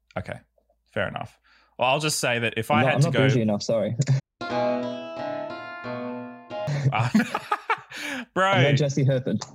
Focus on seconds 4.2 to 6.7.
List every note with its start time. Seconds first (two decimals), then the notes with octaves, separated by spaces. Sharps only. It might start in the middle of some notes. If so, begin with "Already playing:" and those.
4.41 F4
4.50 B2 G#3 E4
4.83 E4
5.16 D3 G#3
5.50 F4
5.84 B2 A3
6.50 G#3 F4